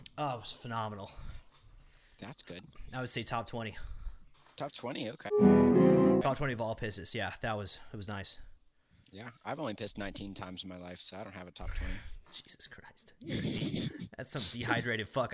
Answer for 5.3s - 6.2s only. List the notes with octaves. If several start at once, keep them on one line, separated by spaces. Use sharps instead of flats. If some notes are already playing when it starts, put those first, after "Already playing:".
Already playing: G#4
E2 B2 G3 B3
E2 C#3 E3 G3 C4 F#4